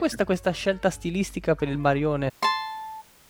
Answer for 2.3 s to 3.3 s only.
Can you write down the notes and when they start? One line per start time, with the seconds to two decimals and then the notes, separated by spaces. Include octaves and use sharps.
2.42 A5 C6